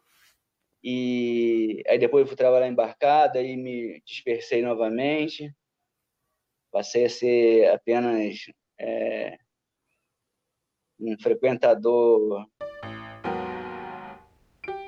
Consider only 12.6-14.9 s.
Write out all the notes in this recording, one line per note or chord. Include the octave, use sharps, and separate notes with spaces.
D5
A1
D#2 G#2 F#3 B3 A#4 G5
G4 D7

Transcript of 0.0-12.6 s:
e aí depois eu fui trabalhar embarcada e me dispersei novamente. Passei a ser apenas é, um frequentador